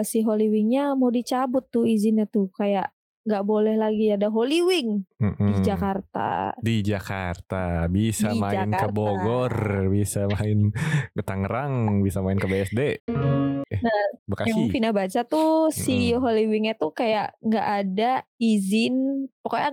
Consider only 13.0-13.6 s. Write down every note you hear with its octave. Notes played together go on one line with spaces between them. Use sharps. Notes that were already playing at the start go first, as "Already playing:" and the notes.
A#3
C#3
C#4